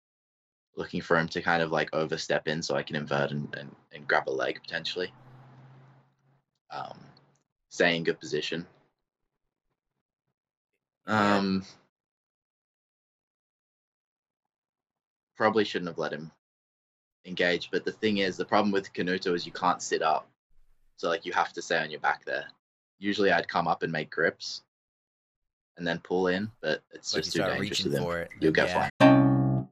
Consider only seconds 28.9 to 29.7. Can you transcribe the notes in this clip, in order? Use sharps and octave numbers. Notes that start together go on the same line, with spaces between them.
C2 C#4 D#5 G5 A5